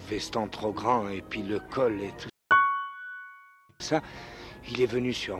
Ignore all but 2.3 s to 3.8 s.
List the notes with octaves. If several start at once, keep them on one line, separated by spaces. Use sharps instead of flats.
C#6 F#6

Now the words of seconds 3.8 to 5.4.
ça. Il est venu sur